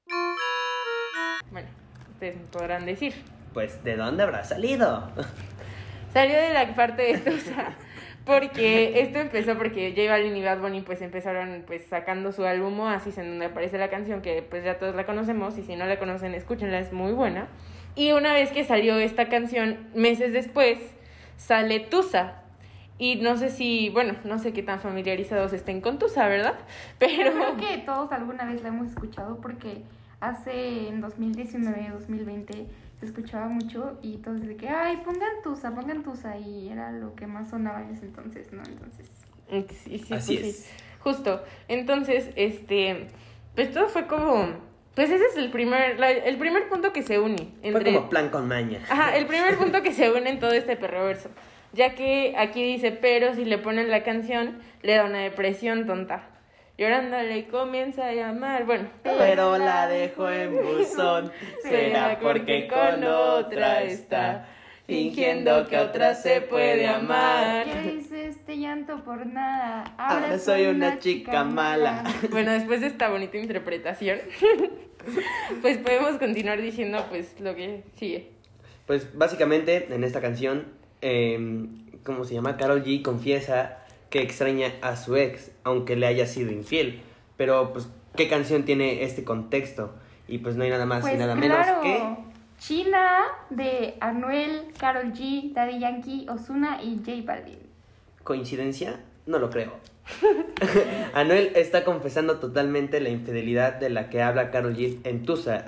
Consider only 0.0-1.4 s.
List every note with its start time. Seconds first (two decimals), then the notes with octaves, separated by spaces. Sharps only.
0.10 F4 C#6 A6 D7
0.37 B4 E6 G#6 F7
0.85 A#4
1.14 E4 F#6 A#6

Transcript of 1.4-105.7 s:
Bueno, ustedes me podrán decir. Pues, ¿de dónde habrá salido? Salió de la parte de esto, o sea, porque esto empezó porque J Balvin y Bad Bunny pues empezaron pues sacando su álbum Oasis en donde aparece la canción que pues ya todos la conocemos y si no la conocen escúchenla, es muy buena. Y una vez que salió esta canción, meses después, sale Tusa. Y no sé si, bueno, no sé qué tan familiarizados estén con Tusa, ¿verdad? Pero... Yo creo que todos alguna vez la hemos escuchado porque hace en 2019, 2020 se escuchaba mucho y todos de que, ay, pongan tusa, pongan tusa y era lo que más sonaba en ese entonces, ¿no? Entonces, Sí, sí, Así pues es. sí. Justo. Entonces, este, pues todo fue como, pues ese es el primer, la- el primer punto que se une Fue entre, como plan con maña. ajá, el primer punto que se une en todo este perroverso, ya que aquí dice, pero si le ponen la canción, le da una depresión tonta. Llorándole comienza a llamar, bueno, Pero la dejo en buzón. Será porque con otra está. Fingiendo que otra se puede amar. ¿qué hice este llanto por nada? Ahora soy una chica mala. Bueno, después de esta bonita interpretación, pues podemos continuar diciendo pues lo que sigue. Pues básicamente en esta canción, eh, ¿cómo se llama? Carol G confiesa que extraña a su ex, aunque le haya sido infiel. Pero pues, ¿qué canción tiene este contexto? Y pues no hay nada más Pues y nada claro, menos que... China de Anuel, Carol G, Daddy Yankee, Ozuna y J Balvin. ¿Coincidencia? No lo creo. Anuel está confesando totalmente la infidelidad de la que habla Carol G en Tusa.